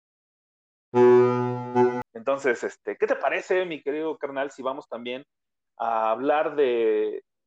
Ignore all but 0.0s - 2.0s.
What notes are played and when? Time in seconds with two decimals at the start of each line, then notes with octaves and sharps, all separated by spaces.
0.95 B2
1.75 B2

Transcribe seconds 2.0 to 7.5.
Entonces, este, ¿qué te parece, mi querido carnal, si vamos también a hablar de,